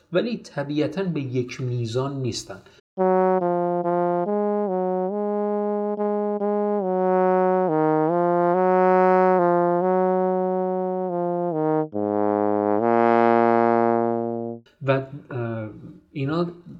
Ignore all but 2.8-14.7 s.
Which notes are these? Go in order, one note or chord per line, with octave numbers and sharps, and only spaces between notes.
F#3
F3
F3
G#3
F#3
G#3
G#3
G#3
F#3
D#3
F3
F#3
F3
F#3
F3
D#3
G#2
A#2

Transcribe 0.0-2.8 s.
ولی طبیعتا به یک میزان نیستن